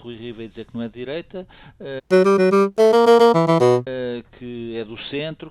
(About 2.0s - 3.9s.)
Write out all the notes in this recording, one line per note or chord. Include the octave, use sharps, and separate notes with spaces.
F#3
G3
F#3
G3
A3
A#3
A#3
A#3
E3
E3
B2